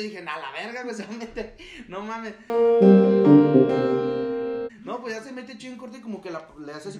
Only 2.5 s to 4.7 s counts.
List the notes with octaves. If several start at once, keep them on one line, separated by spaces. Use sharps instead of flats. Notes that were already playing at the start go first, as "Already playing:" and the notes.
Already playing: A#3
G3 C4
C4
D3 A#3
C3
C4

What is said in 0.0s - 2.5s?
y dije, a la verga, güey, se va a meter. No mames.